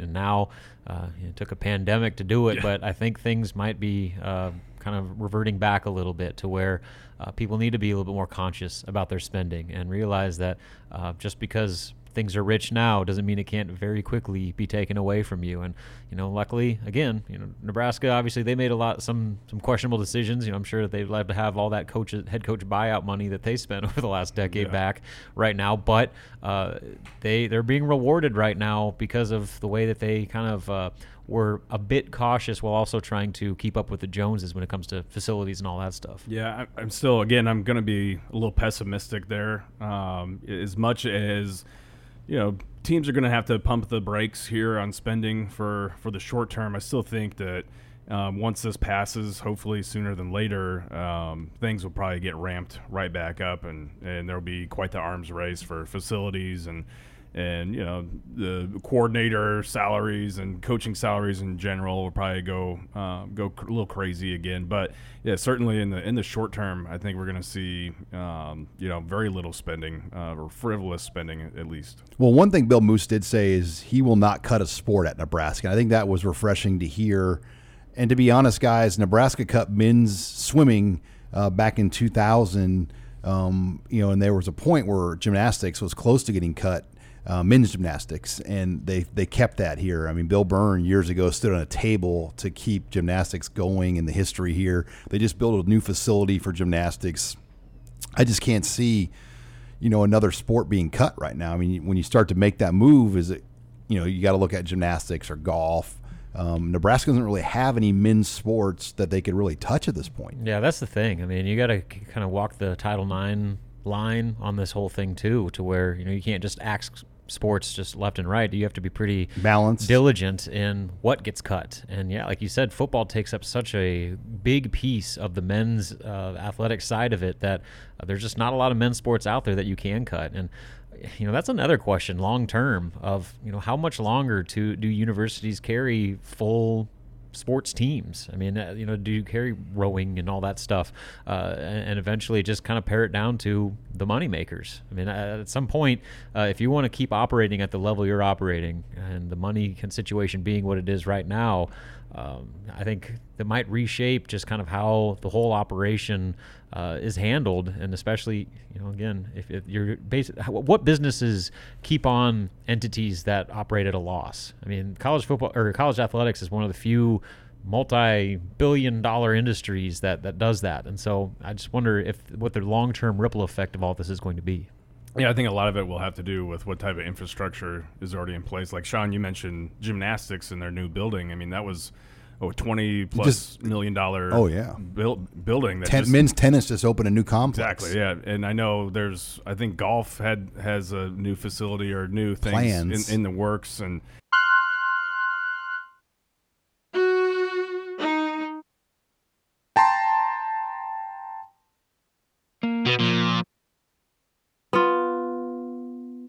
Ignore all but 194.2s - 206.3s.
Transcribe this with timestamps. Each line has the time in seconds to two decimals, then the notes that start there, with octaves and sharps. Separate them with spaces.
194.32 C6 F6 F#6
196.95 F#4
197.99 D#4
199.76 G5 A5 A#5 C6
202.63 A#3
202.86 B2 F#4 B4
203.00 A#2 F3
204.73 B3 F4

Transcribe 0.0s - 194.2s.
And now uh, it took a pandemic to do it, yeah. but I think things might be uh, kind of reverting back a little bit to where uh, people need to be a little bit more conscious about their spending and realize that uh, just because things are rich now doesn't mean it can't very quickly be taken away from you. And you know, luckily, again, you know, Nebraska obviously they made a lot some some questionable decisions. You know, I'm sure that they'd love to have all that coach head coach buyout money that they spent over the last decade yeah. back right now, but uh, they they're being rewarded right now because of the way that they kind of uh, were a bit cautious while also trying to keep up with the Joneses when it comes to facilities and all that stuff. Yeah, I'm still again I'm going to be a little pessimistic there. Um, as much as you know, teams are going to have to pump the brakes here on spending for for the short term. I still think that um, once this passes, hopefully sooner than later, um, things will probably get ramped right back up, and and there'll be quite the arms race for facilities and and you know the coordinator salaries and coaching salaries in general will probably go uh, go a little crazy again. But yeah, certainly in the in the short term, I think we're going to see um, you know very little spending uh, or frivolous spending at least. Well, one thing Bill Moos did say is he will not cut a sport at Nebraska. And I think that was refreshing to hear. And to be honest, guys, Nebraska cut men's swimming uh, back in 2000. Um, you know, and there was a point where gymnastics was close to getting cut uh, men's gymnastics, and they they kept that here. I mean, Bill Byrne years ago stood on a table to keep gymnastics going in the history here. They just built a new facility for gymnastics. I just can't see, you know, another sport being cut right now. I mean, when you start to make that move, is it, you know, you got to look at gymnastics or golf. Um, Nebraska doesn't really have any men's sports that they could really touch at this point. Yeah, that's the thing. I mean, you got to kind of walk the Title IX line on this whole thing too, to where you know you can't just ask sports just left and right. You have to be pretty balanced, diligent in what gets cut. And yeah, like you said, football takes up such a big piece of the men's uh, athletic side of it that uh, there's just not a lot of men's sports out there that you can cut. And you know that's another question long term of you know how much longer to do universities carry full sports teams. I mean, uh, you know, do you carry rowing and all that stuff, uh, and, eventually just kind of pare it down to the money makers. I mean, at some point, uh, if you want to keep operating at the level you're operating, and the money situation being what it is right now, um, I think that might reshape just kind of how the whole operation uh, is handled, and especially, you know, again, if, if you're basic, what businesses keep on entities that operate at a loss? I mean, college football or college athletics is one of the few multi-billion dollar industries that that does that, and so I just wonder if what the long-term ripple effect of all this is going to be. Yeah, I think a lot of it will have to do with what type of infrastructure is already in place. Like Sean, you mentioned gymnastics in their new building. I mean, that was oh, 20 plus just, million dollar oh yeah. build, building that Ten, just, men's tennis just opened a new complex. Exactly yeah. And i know there's i think golf had has a new facility or new things in, in, the works. And